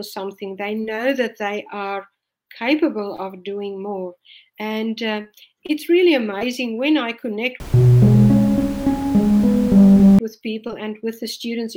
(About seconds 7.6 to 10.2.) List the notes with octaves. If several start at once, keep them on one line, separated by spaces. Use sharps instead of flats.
B2
G#3
C#4
C#4
C#4
G#3
B3
G3
G3